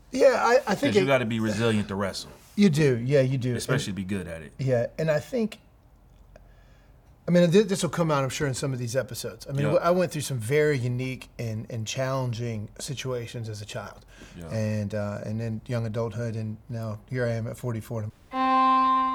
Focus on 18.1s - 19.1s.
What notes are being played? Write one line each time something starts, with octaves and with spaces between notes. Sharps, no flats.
C4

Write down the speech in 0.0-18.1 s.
Yeah, I, I think Because you got to be resilient to wrestle, you do. Yeah, you do. especially be good at it. Yeah, and I think, I mean, this will come out, I'm sure, in some of these episodes. I mean, Yeah. I went through some very unique and, and challenging situations as a child, Yeah. and uh, and then young adulthood, and now here I am at 44, and I'm